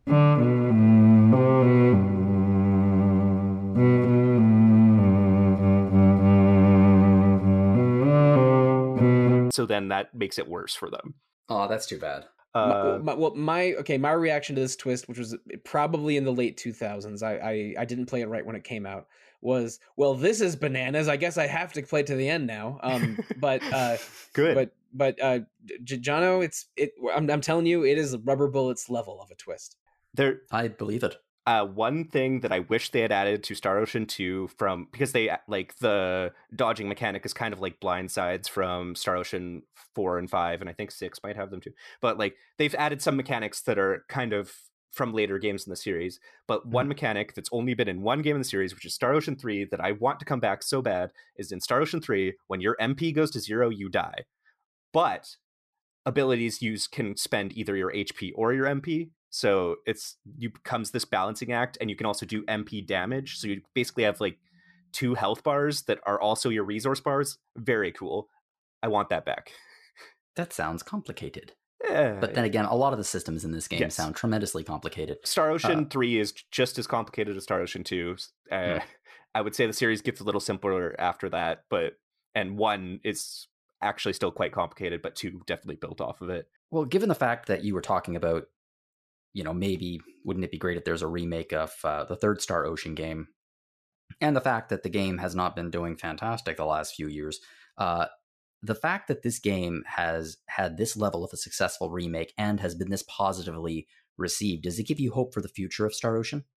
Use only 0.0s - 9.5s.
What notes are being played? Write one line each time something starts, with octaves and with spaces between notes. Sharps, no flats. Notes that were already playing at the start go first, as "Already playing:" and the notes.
D3
B2
A2
C3
B2
G2
B2
B2
A2
G2
G2
G2
G2
G2
B2
D3
C3
B2